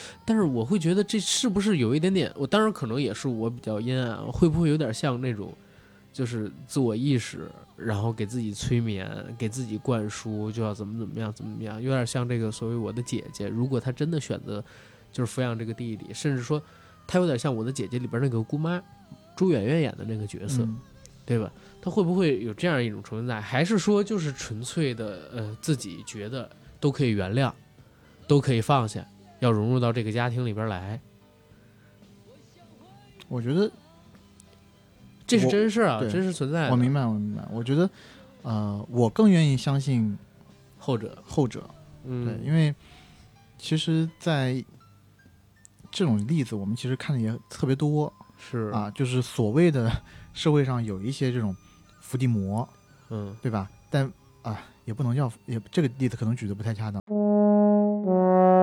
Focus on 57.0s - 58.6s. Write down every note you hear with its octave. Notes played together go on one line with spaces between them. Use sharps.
G#3
F#3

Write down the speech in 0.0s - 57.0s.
但是我会觉得这是不是有一点点？我当然可能也是我比较阴暗，会不会有点像那种，就是自我意识，然后给自己催眠、给自己灌输就要怎么怎么样、怎么怎么样，有点像这个所谓我的姐姐。如果她真的选择。就是抚养这个弟弟，甚至说，她有点像我的姐姐里边那个姑妈，朱媛媛演的那个角色，对吧？她会不会有这样一种存在？还是说就是纯粹的呃自己觉得都可以原谅，都可以放下，要融入到这个家庭里边来？我觉得这是真事啊，真实存在。我明白，我明白。我觉得，呃，我更愿意相信后者，后者。嗯，对，因为其实，在这种例子我们其实看的也特别多，是啊，就是所谓的社会上有一些这种伏地魔，嗯，对吧？但啊，也不能叫也这个例子可能举的不太恰当。